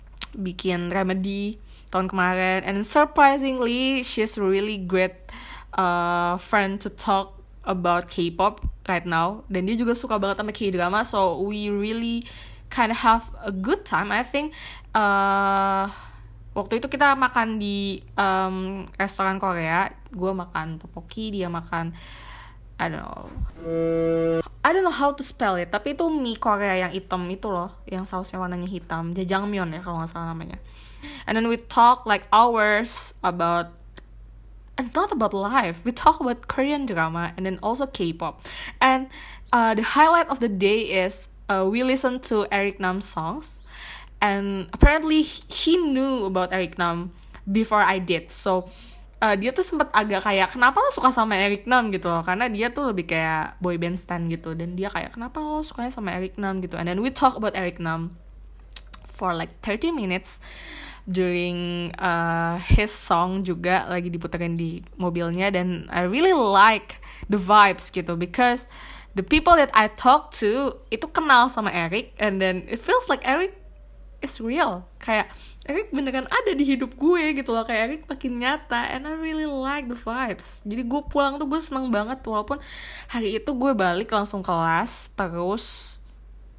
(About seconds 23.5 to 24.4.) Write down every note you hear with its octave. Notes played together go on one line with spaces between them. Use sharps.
E3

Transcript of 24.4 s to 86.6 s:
I don't know how to spell it tapi itu mie Korea yang hitam itu loh yang sausnya warnanya hitam. Jajangmyeon ya kalau nggak salah namanya. And then we talk like hours about and not about life. We talk about Korean drama and then also K-pop. And uh, the highlight of the day is uh, we listen to Eric Nam's songs. And apparently he knew about Eric Nam before I did. So uh, dia tuh sempat agak kayak kenapa lo suka sama Eric Nam gitu? Loh karena dia tuh lebih kayak boy band stand gitu. Dan dia kayak kenapa lo sukanya sama Eric Nam gitu? And then we talk about Eric Nam for like 30 minutes during uh, his song juga lagi diputerin di mobilnya. Dan I really like the vibes gitu. Because the people that I talk to itu kenal sama Eric. And then it feels like Eric is real. Kayak Eric beneran ada di hidup gue gitu loh. Kayak Eric makin nyata and I really like the vibes. Jadi gue pulang tuh gue seneng banget walaupun hari itu gue balik langsung kelas terus